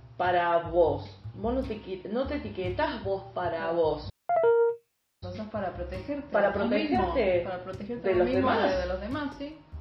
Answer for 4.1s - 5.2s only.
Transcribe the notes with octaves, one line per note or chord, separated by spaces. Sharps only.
F5
E5
A#4